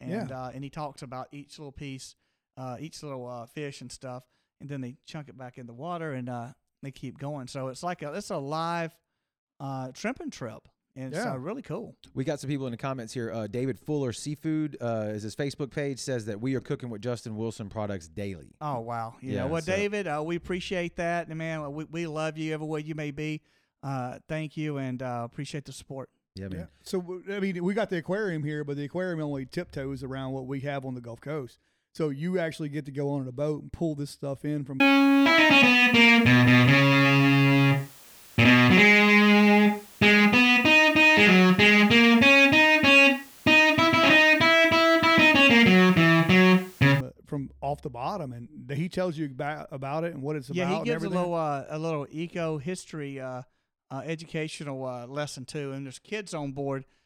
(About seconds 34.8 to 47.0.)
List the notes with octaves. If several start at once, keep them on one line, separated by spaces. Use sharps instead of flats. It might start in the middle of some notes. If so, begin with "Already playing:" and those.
Already playing: C#4
E4
D#4
C#4
B3
A#3
B2
B2
C#3
A#2
B2
F#3
G#3
G#3
B3
D#4
D#4
G#3
F#3
G#3
A#3
C#4
D#4
C#4
D#4
E4
E4
C#4
D#4
E4
E4
E4
D#4
C#4
A#3
F#3
E3
F#3
C#3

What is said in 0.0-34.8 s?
And Yeah. uh, and he talks about each little piece, uh, each little uh, fish and stuff. And then they chunk it back in the water, and uh, they keep going. So it's like a it's a live uh, shrimping trip, and it's Yeah. uh, really cool. We got some people in the comments here. Uh, David Fuller Seafood uh, is his Facebook page says that we are cooking with Justin Wilson products daily. Oh wow! You Yeah, know, well, so- David, uh, we appreciate that, and man, we, we love you everywhere you may be. Uh, thank you, and uh, appreciate the support. Yeah, man. Yeah. So I mean, we got the aquarium here, but the aquarium only tiptoes around what we have on the Gulf Coast. So you actually get to go on a boat and pull this stuff in from